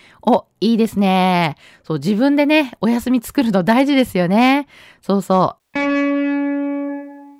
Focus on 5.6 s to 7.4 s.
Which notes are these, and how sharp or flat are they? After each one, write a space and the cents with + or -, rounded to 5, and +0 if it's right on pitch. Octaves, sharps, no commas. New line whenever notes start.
C#4 +40